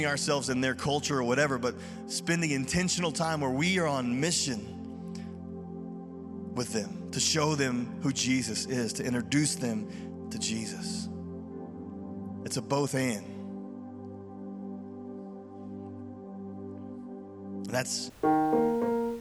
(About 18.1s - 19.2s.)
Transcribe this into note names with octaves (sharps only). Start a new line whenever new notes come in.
D#3
A#3
A#3